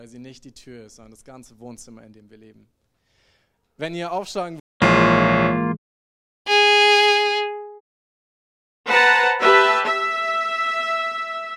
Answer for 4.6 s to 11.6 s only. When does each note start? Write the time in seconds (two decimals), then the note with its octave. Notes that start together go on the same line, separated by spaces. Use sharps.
4.82 A#1 G#2 E3 G#3 A#3 F4 C#5
6.48 G#4
8.87 B4 C5 F#5 A5 A#5
9.41 G4 B4 E5 A5
9.85 E5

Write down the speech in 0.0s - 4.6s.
weil sie nicht die Tür ist, sondern das ganze Wohnzimmer, in dem wir leben. Wenn ihr aufschlagen